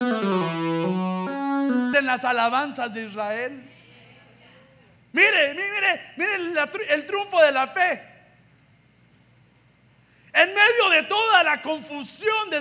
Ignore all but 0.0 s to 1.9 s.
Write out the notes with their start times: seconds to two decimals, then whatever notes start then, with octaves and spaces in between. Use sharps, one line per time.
0.01 B3
0.11 A3
0.22 G3
0.32 F#3
0.41 E3
0.84 F#3
1.27 C#4
1.69 B3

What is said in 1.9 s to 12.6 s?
en las alabanzas de Israel. Mire, mire, mire el triunfo de la fe. En medio de toda la confusión de